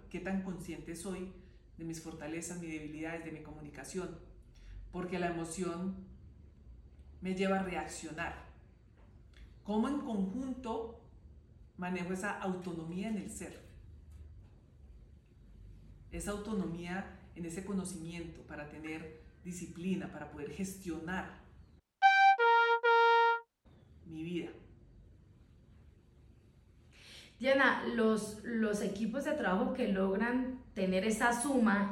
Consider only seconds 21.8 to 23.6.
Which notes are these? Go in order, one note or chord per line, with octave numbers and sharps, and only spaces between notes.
G5
A#4
A#4